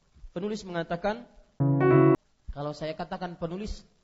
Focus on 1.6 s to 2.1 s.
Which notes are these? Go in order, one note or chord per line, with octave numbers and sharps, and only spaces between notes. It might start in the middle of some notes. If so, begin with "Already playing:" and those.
Already playing: C#3 E3
F#4
C#3 E4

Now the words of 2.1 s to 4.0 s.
kalau saya katakan penulis,